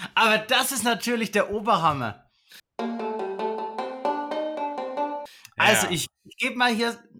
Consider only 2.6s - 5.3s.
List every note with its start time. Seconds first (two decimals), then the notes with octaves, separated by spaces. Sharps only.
2.79 A#3
2.99 A3
3.19 G3
3.39 A3
3.58 A3
3.78 C4
4.05 D4
4.31 D#4
4.57 D4
4.78 C4
4.97 D4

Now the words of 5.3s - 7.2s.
Also ja. ich, ich gebe mal hier,